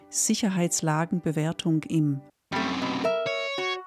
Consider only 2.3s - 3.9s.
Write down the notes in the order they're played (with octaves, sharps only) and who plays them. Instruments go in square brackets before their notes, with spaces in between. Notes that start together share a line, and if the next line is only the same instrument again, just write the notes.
[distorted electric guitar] F#2 C3 [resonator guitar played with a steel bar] G3 A3
[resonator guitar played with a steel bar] B2
A#4 E5
[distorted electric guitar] C#5
[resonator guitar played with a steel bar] F#4